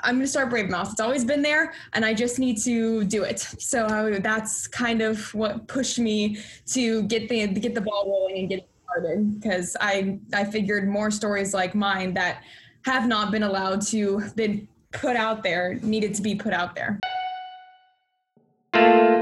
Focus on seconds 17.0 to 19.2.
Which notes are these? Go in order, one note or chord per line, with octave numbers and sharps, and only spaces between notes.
F#5
A3 A#3 F4